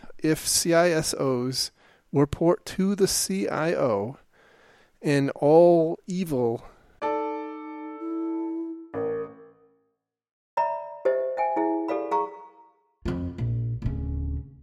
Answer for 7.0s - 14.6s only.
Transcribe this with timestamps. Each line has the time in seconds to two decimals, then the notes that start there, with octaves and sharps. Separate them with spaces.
7.02 D#4 A4 D5
7.99 E4
8.94 A1 A#4
10.57 D5 E5 A#5 B5
11.05 G4 C5 D#5 E5
11.37 E5 G5 G#5
11.56 E4 G#4 E5
11.88 G4 A4 D5 F5 B5
12.11 G#4 F5 A#5 C#6
13.05 F2 F4
13.38 A#1
13.82 D1 C#3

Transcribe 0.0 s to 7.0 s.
if CISOs report to the CIO and all evil